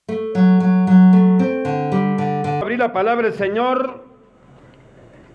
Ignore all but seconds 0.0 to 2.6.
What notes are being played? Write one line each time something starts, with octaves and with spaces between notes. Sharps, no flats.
A3
F#3
F#3
F#3
A3
C4
D3
G3
D3
D3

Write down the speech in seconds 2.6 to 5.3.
abrir la palabra del Señor